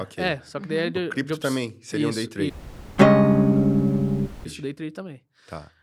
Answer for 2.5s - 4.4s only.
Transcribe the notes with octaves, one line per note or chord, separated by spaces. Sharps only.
G2 C#3 G#3 C#4 D#5